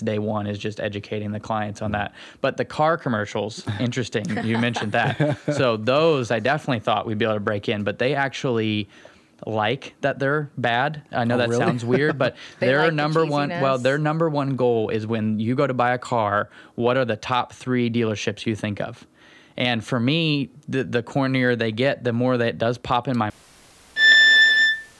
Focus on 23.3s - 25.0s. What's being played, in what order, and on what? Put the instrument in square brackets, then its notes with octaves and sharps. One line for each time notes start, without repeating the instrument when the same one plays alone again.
[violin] A6